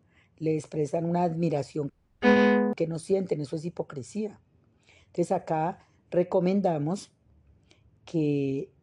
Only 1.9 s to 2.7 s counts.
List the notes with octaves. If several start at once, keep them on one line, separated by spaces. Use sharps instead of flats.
G#3 B3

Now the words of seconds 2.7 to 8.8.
que no sienten, eso es hipocresía. Entonces acá recomendamos que